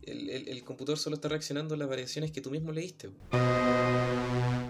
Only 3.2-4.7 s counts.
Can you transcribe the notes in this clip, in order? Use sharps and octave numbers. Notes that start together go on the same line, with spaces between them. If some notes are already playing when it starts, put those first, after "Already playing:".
B2 C5 D#5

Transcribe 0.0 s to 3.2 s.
El, el- el computador solo está reaccionando a las variaciones que tú mismo leíste.